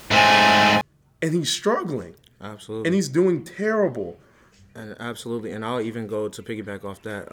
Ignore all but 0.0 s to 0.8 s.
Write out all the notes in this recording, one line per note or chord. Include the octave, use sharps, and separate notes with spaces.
G#2 A3 C4 G#5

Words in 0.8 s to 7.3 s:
and he's struggling Absolutely. and he's doing terrible. And absolutely, and I'll even go to piggyback off that.